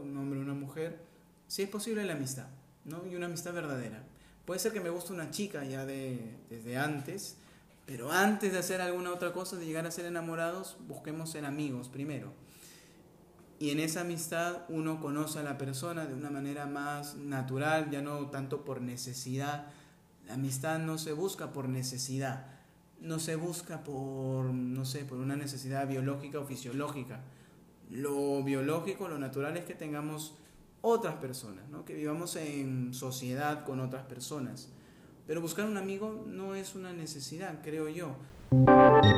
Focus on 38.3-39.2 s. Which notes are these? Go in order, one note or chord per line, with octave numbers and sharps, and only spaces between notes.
C3
C4 D4 G4
A4
G#2 A#6